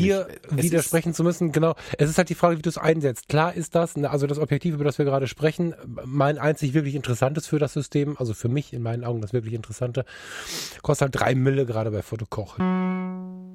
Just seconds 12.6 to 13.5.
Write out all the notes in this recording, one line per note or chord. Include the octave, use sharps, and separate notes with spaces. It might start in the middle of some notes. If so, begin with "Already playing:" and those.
Already playing: F#3